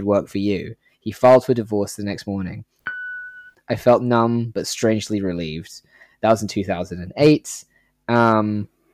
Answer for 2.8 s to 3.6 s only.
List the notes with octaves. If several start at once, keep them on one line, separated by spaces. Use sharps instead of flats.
F#6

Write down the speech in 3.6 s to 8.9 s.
I felt numb, but strangely relieved. That was in 2008. Um,